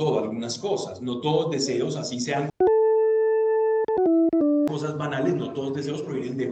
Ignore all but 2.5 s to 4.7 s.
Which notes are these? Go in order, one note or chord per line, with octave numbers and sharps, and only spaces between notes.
F#4
A4
A4
F#4
E4
E4
D4